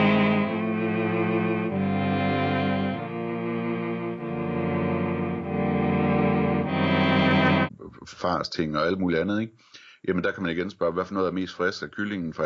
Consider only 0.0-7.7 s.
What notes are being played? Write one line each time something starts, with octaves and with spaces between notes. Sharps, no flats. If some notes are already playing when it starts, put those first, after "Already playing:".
Already playing: G2 D#3 G#3 C4 E4
A2 F3 A3
G2 D3 G3 C4 F4
A#2 F3 A#3
F#2 D3 F3 A#3
F2 D3 G3 A#3
F#2 D#3 G3 C4 E4